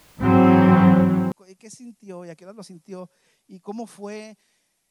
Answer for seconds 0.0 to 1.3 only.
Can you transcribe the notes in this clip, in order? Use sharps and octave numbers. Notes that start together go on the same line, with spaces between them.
G#2 E3 F#3 C4